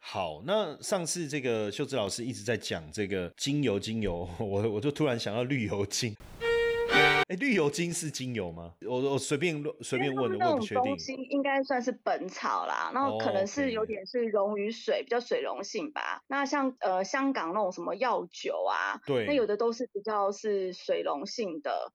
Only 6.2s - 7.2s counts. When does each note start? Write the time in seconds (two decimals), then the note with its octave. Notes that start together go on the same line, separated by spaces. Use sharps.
6.43 A#4
6.90 D3 G4 A#4 F#5 G5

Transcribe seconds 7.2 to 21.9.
哎，绿油精是精油吗？我我随便随便问的，我不确定。应该算是本草啦，然后可能是有点是溶于水，比较水溶性吧。那像呃香港那种什么药酒啊，对，那有的都是比较是水溶性的。